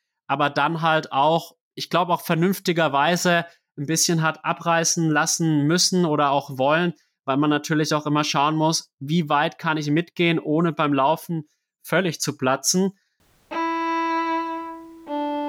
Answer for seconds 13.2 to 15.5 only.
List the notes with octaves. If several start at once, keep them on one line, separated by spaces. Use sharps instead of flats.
E4
D4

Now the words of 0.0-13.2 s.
aber dann halt auch, ich glaube auch vernünftigerweise ein bisschen hat abreißen lassen müssen oder auch wollen, weil man natürlich auch immer schauen muss, wie weit kann ich mitgehen, ohne beim Laufen völlig zu platzen.